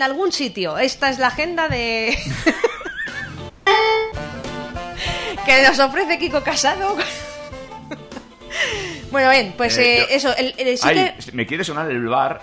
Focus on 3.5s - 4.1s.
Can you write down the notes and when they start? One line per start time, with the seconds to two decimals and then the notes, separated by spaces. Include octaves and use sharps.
3.67 G4
3.72 A4